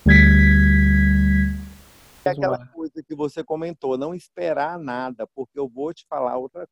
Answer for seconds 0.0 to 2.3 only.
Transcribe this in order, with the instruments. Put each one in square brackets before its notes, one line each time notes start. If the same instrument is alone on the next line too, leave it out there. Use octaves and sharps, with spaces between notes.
[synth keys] D2 G3 G#6 B6